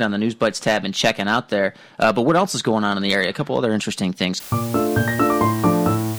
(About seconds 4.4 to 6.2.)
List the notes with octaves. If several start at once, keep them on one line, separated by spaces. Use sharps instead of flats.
A#2 D6
A3 D4 F4 E6
A#2 G6
A#6
A3 D4 F4 E6
D6
A2 C6
F3 A3 D4 F4 D6
A2 E6